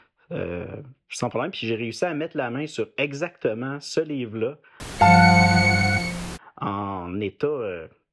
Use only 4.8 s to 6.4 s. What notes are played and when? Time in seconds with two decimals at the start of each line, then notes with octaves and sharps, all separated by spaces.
5.01 G2 F3 F5 F#5 A5 C#7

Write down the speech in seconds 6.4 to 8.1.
en état euh,